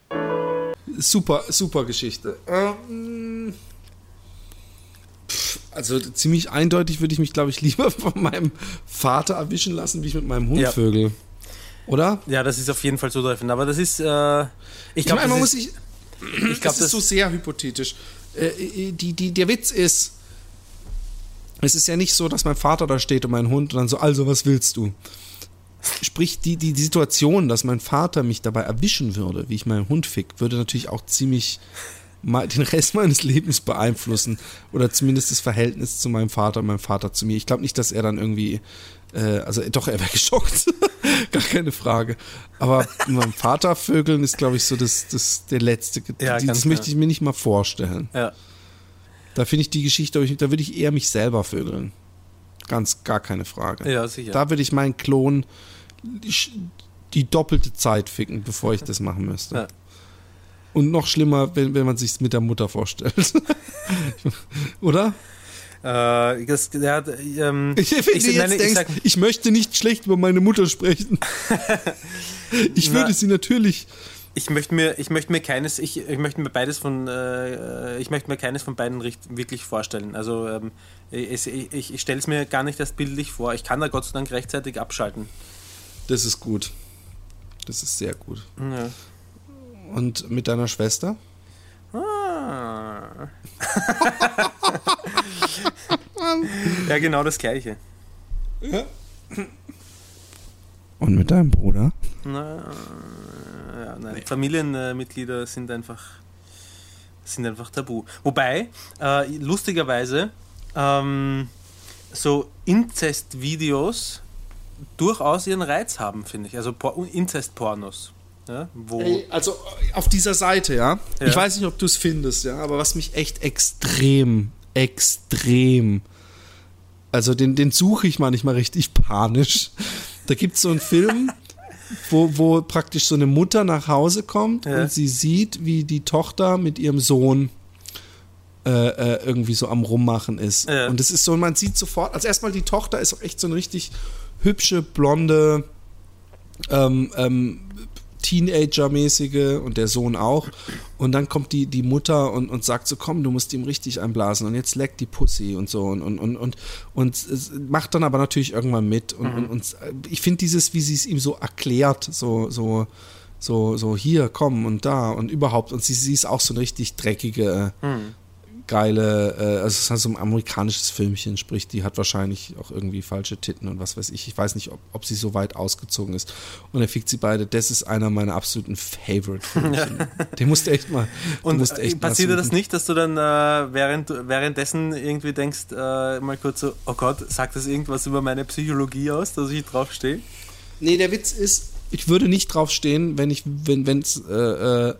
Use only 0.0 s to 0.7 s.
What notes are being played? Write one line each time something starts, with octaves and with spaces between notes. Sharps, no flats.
E3 A3 D4 C#5
B4
B4